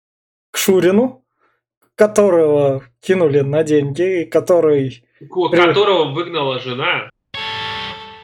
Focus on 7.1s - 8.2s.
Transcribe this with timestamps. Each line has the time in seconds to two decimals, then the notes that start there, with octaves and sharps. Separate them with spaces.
7.35 G3 A4 C#5